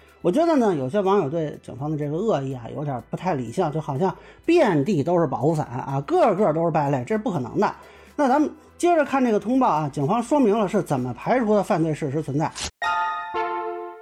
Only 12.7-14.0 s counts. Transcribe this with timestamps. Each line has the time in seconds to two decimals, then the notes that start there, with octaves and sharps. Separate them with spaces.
12.82 F5 A5 D#6 F6 A6 A#6
13.34 F4 A4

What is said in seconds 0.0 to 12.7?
我觉得呢，有些网友对警方的这个恶意啊，有点不太理性，就好像遍地都是保护伞啊，个个都是败类，这是不可能的。那咱们接着看这个通报啊，警方说明了是怎么排除的犯罪事实存在